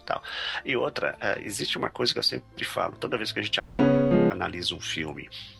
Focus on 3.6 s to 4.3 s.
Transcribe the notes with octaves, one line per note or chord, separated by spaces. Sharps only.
C#3 B3 C#4
F3 G#3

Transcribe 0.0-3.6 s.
tal. E outra, eh, existe uma coisa que eu sempre falo, toda vez que a gente